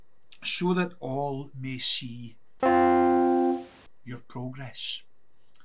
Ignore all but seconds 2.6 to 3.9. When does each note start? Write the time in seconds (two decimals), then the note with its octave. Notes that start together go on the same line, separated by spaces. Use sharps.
2.63 C4 F4